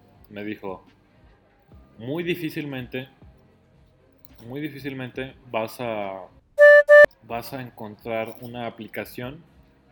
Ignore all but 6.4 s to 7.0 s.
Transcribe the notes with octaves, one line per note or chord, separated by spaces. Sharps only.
D5
D5